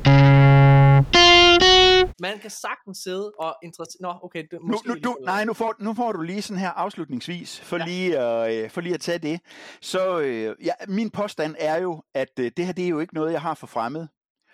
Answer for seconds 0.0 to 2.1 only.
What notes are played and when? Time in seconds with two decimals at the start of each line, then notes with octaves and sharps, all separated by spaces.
0.06 C#3
1.15 F4
1.61 F#4